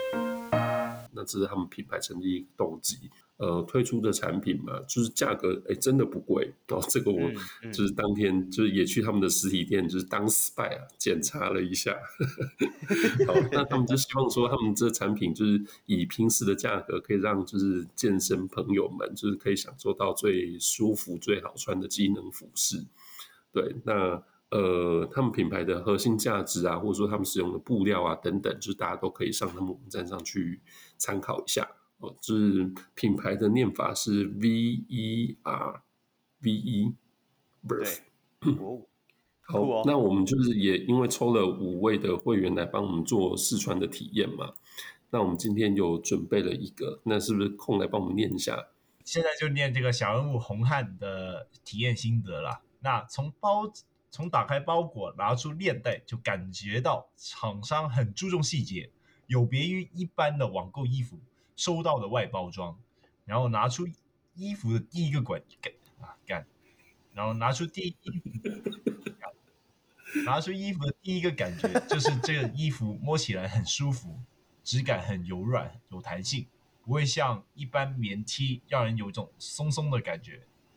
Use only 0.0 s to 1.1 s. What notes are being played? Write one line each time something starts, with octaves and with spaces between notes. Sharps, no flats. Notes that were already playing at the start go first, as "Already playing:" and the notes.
Already playing: C5
A#3
A#2 D#5